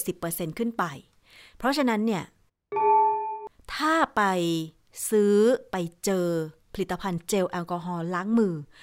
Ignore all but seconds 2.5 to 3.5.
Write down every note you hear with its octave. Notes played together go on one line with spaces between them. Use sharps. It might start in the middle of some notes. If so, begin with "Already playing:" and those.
G#4 A5